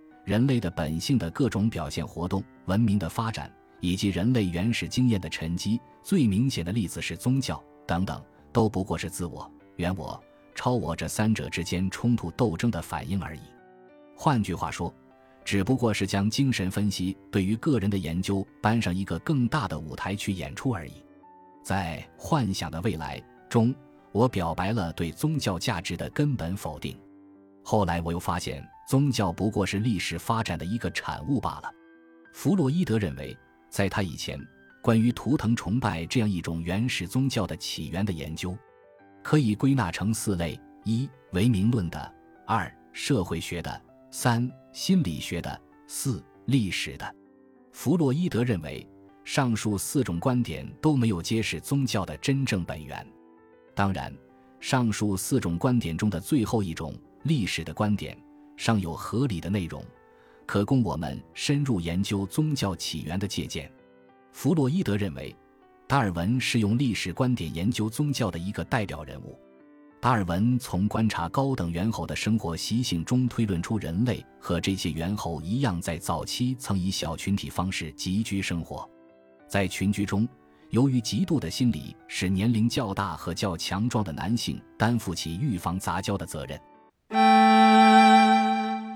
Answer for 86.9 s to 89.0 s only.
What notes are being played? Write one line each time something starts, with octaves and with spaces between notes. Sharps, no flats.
A3 G5